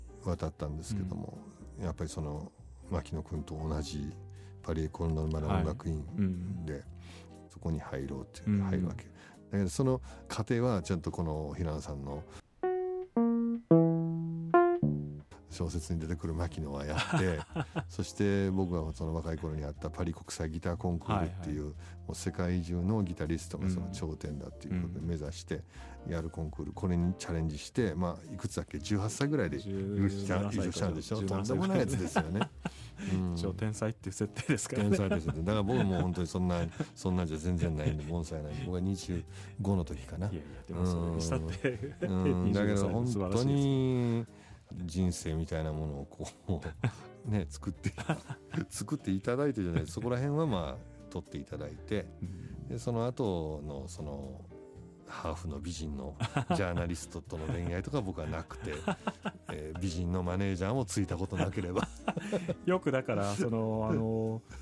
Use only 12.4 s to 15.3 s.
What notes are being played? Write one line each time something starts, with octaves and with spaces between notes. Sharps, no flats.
F#4
A#3
E3
F4
D2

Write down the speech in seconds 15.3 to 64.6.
小説に出てくる牧野はやってそして僕がその若い頃にあったパリ国際ギターコンクールっていう,、もう世界中のギタリストがその頂点だっていうことで目指して やるコンクールこれにチャレンジして、まあ、いくつだっけ？18歳ぐらいで優勝したんでしょ？とんでもないやつですよね。一応天才っていう設定ですからね。天才ですだから僕も本当にそんな そんなんじゃ全然ないんで盆栽ないんで僕は25 の時かな。いやいやでもそれにしたって。うん だけど本当に。人生みたいなものをこうね作って作っていただいてじゃないそこら辺はまあ取っていただいてでその後のそのハーフの美人のジャーナリストとの恋愛とか僕はなくて、えー、美人のマネージャーもついたことなければ。よくだからそのあの